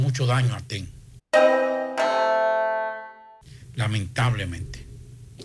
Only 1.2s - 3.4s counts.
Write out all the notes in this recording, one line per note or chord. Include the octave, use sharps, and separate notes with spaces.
E3 C4 D#5
C3 A3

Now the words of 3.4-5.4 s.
lamentablemente.